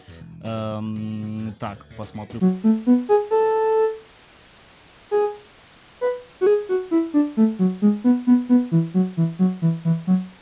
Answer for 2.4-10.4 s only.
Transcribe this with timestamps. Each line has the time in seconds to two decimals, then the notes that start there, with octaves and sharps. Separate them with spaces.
2.41 F#3
2.64 A3
2.87 B3
3.09 G#4
3.31 A4
5.11 G#4
6.01 B4
6.41 F#4
6.47 G#4
6.69 F#4
6.91 E4
7.14 D4
7.37 A3
7.59 F#3
7.82 G#3
8.04 B3
8.27 B3
8.49 B3
8.72 E3
8.94 F#3
9.17 E3
9.39 F#3
9.62 E3
9.85 E3
10.07 F#3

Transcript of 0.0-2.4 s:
Эм, так, посмотрю,